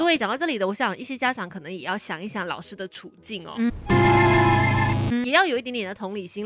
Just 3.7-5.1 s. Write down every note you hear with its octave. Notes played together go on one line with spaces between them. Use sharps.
G#2 C3 G3 E4 F4 G#5 A5 C6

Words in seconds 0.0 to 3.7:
对，讲到这里的，我想一些家长可能也要想。一想老师的处境哦，